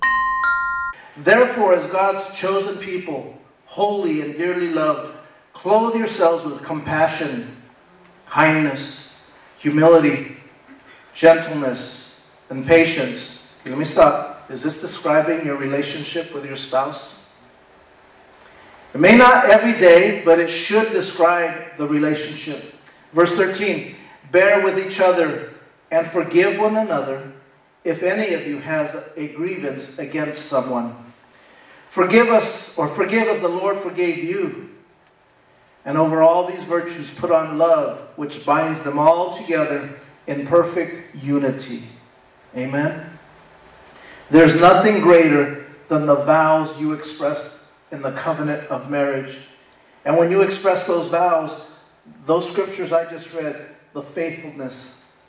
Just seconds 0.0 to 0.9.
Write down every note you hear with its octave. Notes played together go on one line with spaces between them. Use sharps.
C6 A#6
F6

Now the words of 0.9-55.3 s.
Therefore, as God's chosen people, holy and dearly loved, clothe yourselves with compassion, kindness, humility, gentleness, and patience. Let me stop. Is this describing your relationship with your spouse? It may not every day, but it should describe the relationship. Verse 13 Bear with each other and forgive one another if any of you has a grievance against someone. Forgive us, or forgive as the Lord forgave you. And over all these virtues, put on love, which binds them all together in perfect unity. Amen. There's nothing greater than the vows you expressed in the covenant of marriage. And when you express those vows, those scriptures I just read, the faithfulness,